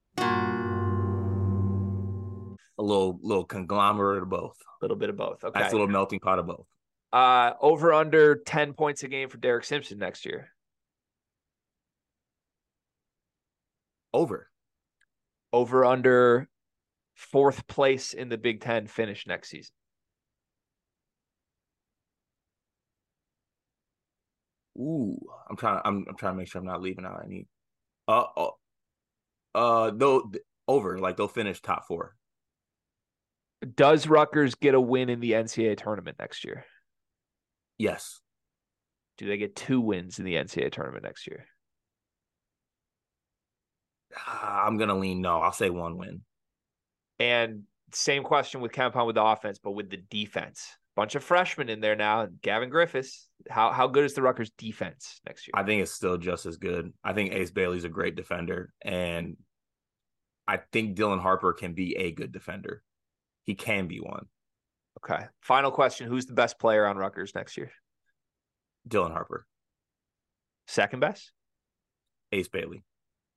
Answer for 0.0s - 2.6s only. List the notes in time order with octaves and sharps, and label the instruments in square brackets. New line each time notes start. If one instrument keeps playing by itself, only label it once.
[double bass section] G2 [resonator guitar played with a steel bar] A#2 F#4